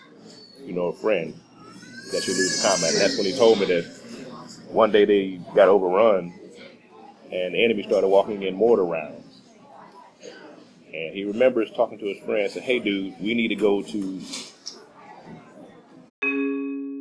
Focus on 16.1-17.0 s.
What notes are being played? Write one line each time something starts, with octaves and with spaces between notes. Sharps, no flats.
C#4 G#4